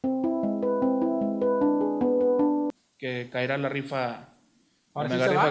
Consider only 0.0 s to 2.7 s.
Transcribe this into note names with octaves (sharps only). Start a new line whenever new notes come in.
C4
E4
G#3
B4
C4
E4
G#3
B4
D4
G#4
B3
B4
D4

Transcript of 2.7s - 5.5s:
que caerá la rifa, Ahora la sí se rifa va.